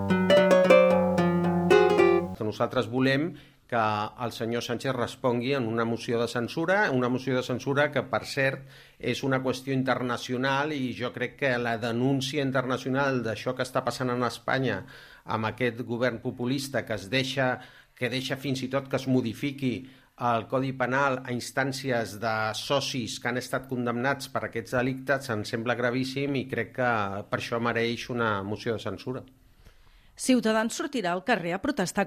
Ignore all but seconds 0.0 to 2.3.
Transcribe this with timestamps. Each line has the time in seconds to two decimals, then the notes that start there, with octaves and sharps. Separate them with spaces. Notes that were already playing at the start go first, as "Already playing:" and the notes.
Already playing: G2
0.10 F#3
0.30 D5 E5
0.37 F#3
0.51 C#5 D#5
0.64 F#3
0.70 C5 D5
0.90 F#2
1.18 F3
1.44 F#2
1.71 F3 F#4 G#4
1.90 G#4
1.97 F#2 F4 G4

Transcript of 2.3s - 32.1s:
que nosaltres volem que el senyor Sánchez respongui en una moció de censura, una moció de censura que, per cert, és una qüestió internacional i jo crec que la denúncia internacional d'això que està passant en Espanya amb aquest govern populista que es deixa que deixa fins i tot que es modifiqui el Codi Penal a instàncies de socis que han estat condemnats per aquests delictes em sembla gravíssim i crec que per això mereix una moció de censura. Ciutadans sortirà al carrer a protestar